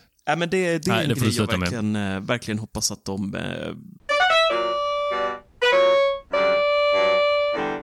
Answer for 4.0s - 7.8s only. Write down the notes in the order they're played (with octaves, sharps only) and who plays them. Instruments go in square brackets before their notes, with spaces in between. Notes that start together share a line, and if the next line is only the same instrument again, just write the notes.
[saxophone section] D5
F#5
E5
A#2 F#3 D5
B2 G3
B4
A#2 F#3 C#5
F#2 D3 G3 D5
G2 F#3
E2 D3 G3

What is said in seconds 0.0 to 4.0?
Nej, men det, det är Nej, en det grej jag sluta med. verkligen, eh, verkligen hoppas att de, eh,